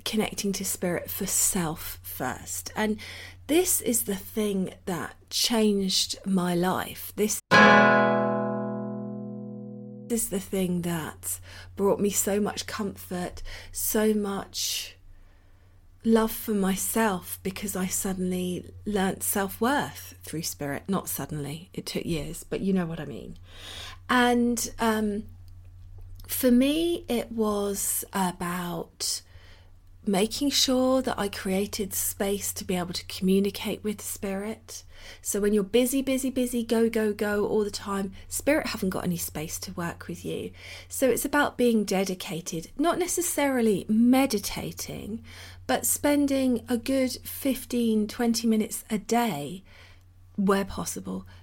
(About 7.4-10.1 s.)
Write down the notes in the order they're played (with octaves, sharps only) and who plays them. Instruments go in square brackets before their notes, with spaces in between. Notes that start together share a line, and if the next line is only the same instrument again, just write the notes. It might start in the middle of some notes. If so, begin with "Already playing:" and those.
[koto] B2 G#3 B3 E4 D5 G#5